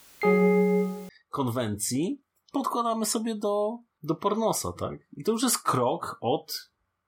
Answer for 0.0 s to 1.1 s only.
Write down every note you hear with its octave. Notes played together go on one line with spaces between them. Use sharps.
F#3 G#4 C7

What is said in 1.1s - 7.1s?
konwencji. Podkładamy sobie do, do pornosa, tak? I to już jest krok od